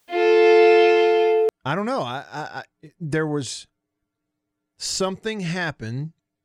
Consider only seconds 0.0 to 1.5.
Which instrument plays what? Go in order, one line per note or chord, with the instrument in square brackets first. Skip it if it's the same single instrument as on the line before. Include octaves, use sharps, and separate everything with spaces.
[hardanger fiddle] F4 A4